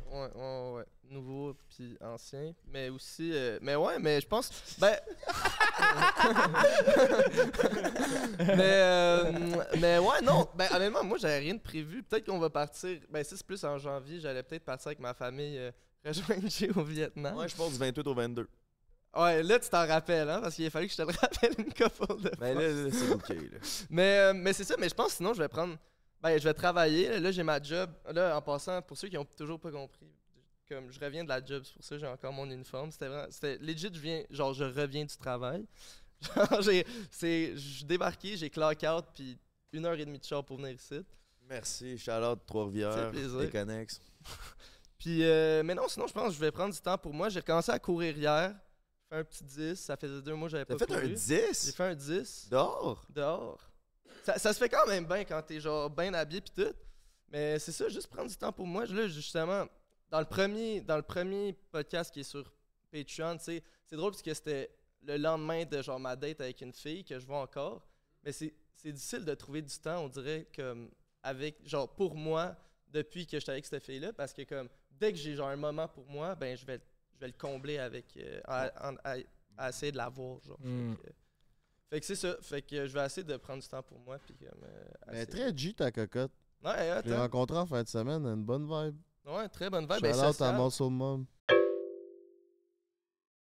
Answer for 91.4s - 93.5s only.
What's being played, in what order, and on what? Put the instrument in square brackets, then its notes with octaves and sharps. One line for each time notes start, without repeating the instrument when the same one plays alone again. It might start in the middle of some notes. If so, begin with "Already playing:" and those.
[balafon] F4 G4 B4 C5 D5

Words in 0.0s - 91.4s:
ouais, ouais, ouais. Nouveau puis ancien. Mais aussi. euh, mais ouais, mais je pense. Ben. mais, euh, mais ouais, non. Ben, honnêtement, moi, j'avais rien de prévu. Peut-être qu'on va partir. Ben, ça, c'est plus en janvier. J'allais peut-être partir avec ma famille euh, rejoindre Jay au Vietnam. Ouais, je pense du 28 au 22. Ouais, là, tu t'en rappelles, hein, parce qu'il a fallu que je te le rappelle une couple de Ben fois. là, c'est ok, là. Mais, euh, mais c'est ça, mais je pense sinon je vais prendre. Ben, je vais travailler. Là, j'ai ma job. Là, en passant, pour ceux qui ont toujours pas compris, comme je reviens de la job, c'est pour ça que j'ai encore mon uniforme. C'était vraiment. C'était legit, je viens. Genre, je reviens du travail. Genre, j'ai. C'est. Je débarqué, j'ai clock out, puis une heure et demie de char pour venir ici. Merci, Charlotte, Trois-Rivières, connexes. Puis, euh, mais non, sinon, je pense que je vais prendre du temps pour moi. J'ai recommencé à courir hier. Un petit 10. Ça faisait deux mois que j'avais pas fait un couru. 10? J'ai fait un 10. Dehors? dehors. Ça, ça se fait quand même bien quand t'es genre bien habillé pis tout. Mais c'est ça, juste prendre du temps pour moi. Là, justement, dans le premier, dans le premier podcast qui est sur Patreon, c'est drôle parce que c'était le lendemain de genre ma date avec une fille que je vois encore. Mais c'est c'est difficile de trouver du temps, on dirait, comme avec, genre pour moi, depuis que j'étais avec cette fille-là, parce que comme dès que j'ai genre un moment pour moi, ben je vais, je vais le combler avec, euh, à, en- à- à essayer de la voir, genre. Mm. Fait que- fait que c'est ça. Fait que je vais essayer de prendre du temps pour moi. Puis comme. euh, Mais très G ta cocotte. Ouais, ouais, Je l'ai attends. rencontré en fin de semaine, une bonne vibe. Ouais, très bonne vibe. Ben, out à. Muscle Mom.